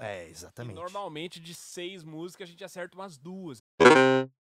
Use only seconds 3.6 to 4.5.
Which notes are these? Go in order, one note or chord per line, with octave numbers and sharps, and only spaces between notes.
E2
B2
D#3
C3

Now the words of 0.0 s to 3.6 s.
É, E exatamente. normalmente de seis músicas a gente acerta umas duas.